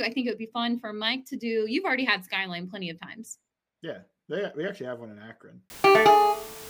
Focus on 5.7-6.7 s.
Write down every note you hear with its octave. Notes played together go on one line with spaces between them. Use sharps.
G4
A3
G#4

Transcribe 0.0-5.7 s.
I think it would be fun for Mike to do. You've already had Skyline plenty of times. Yeah, they we actually have one in Akron.